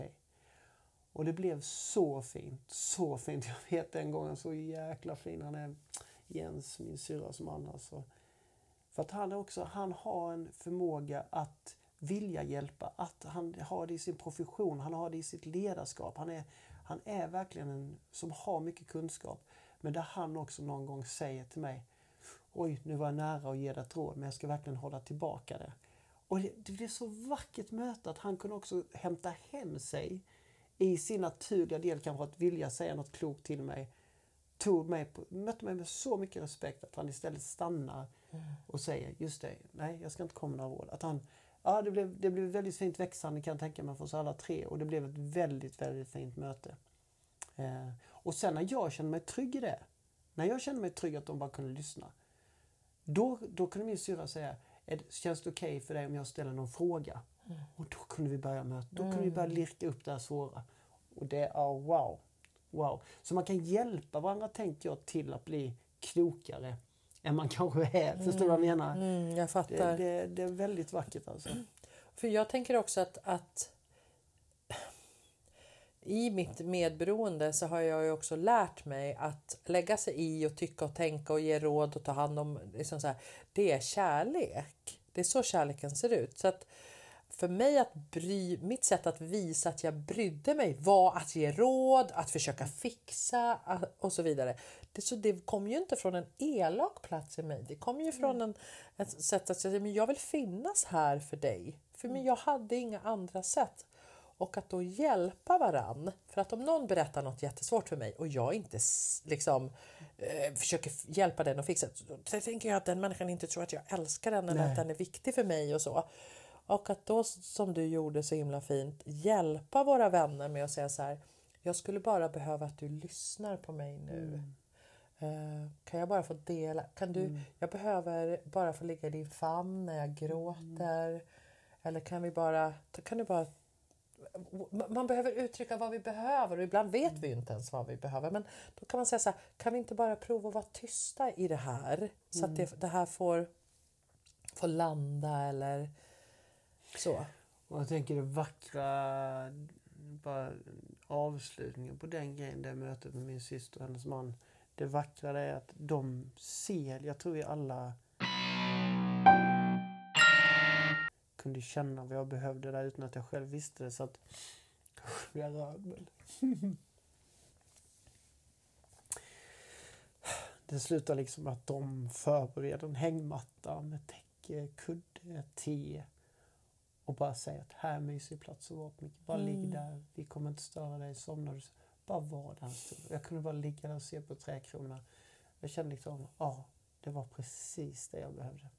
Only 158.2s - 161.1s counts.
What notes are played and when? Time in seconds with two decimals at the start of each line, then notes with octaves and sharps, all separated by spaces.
158.22 B1 B5
159.26 G5
160.17 D#3 D4 F6 A#6 F7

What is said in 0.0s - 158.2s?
Okay. Och det blev så fint, så fint. Jag vet den gången så jäkla fin han är. Jens, min syrras man alltså. För att han också, han har en förmåga att vilja hjälpa, att han har det i sin profession, han har det i sitt ledarskap. Han är, han är verkligen en som har mycket kunskap. Men där han också någon gång säger till mig Oj, nu var jag nära att ge dig ett råd, men jag ska verkligen hålla tillbaka det. Och det, det blev så vackert möte att han kunde också hämta hem sig i sin naturliga del kanske att vilja säga något klokt till mig. Tog mig på, mötte mig med så mycket respekt att han istället stannar och säger just det, nej jag ska inte komma med några råd. Att han, ja, det, blev, det blev väldigt fint växande kan jag tänka mig för oss alla tre och det blev ett väldigt, väldigt fint möte. Eh, och sen när jag kände mig trygg i det, när jag kände mig trygg att de bara kunde lyssna. Då, då kunde min syrra säga, känns det okej okay för dig om jag ställer någon fråga? Mm. Och då kunde vi börja möta, då kunde vi börja mm. lirka upp det här svåra. Och det är oh, wow. Wow. Så man kan hjälpa varandra, tänker jag, till att bli klokare än man kanske är. Mm. Förstår du vad jag menar? Mm, jag fattar. Det, det, det, är väldigt vackert alltså. För jag tänker också att, att i mitt medberoende så har jag ju också lärt mig att lägga sig i och tycka och tänka och ge råd och ta hand om. Liksom så här, det är kärlek. Det är så kärleken ser ut. Så att för mig att bry, mitt sätt att visa att jag brydde mig var att ge råd, att försöka fixa och så vidare. Det, så det kom ju inte från en elak plats i mig. Det kom ju från en, ett sätt att säga men jag vill finnas här för dig. För mig, jag hade inga andra sätt. Och att då hjälpa varann. För att om någon berättar något jättesvårt för mig och jag inte liksom eh, försöker hjälpa den och fixa det. Så tänker jag att den människan inte tror att jag älskar den eller Nej. att den är viktig för mig och så. Och att då, som du gjorde så himla fint, hjälpa våra vänner med att säga så här. Jag skulle bara behöva att du lyssnar på mig nu. Mm. Uh, kan jag bara få dela? Kan du, mm. Jag behöver bara få ligga i din famn när jag gråter. Mm. Eller kan vi bara, kan du bara man behöver uttrycka vad vi behöver och ibland vet vi inte ens vad vi behöver. Men då kan man säga så här, kan vi inte bara prova att vara tysta i det här? Så att det, det här får, får landa eller så. Och jag tänker det vackra bara avslutningen på den grejen, det mötet med min syster och hennes man. Det vackra är att de ser, jag tror vi alla